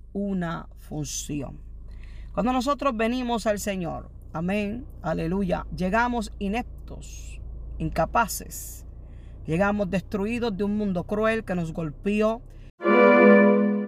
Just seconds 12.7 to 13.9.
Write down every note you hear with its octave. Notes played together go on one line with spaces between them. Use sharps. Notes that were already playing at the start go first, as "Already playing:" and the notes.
G#3 B3 F4 B4 D5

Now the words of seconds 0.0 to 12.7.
una función. Cuando nosotros venimos al Señor, amén, aleluya, llegamos ineptos, incapaces, Llegamos destruidos de un mundo cruel que nos golpeó.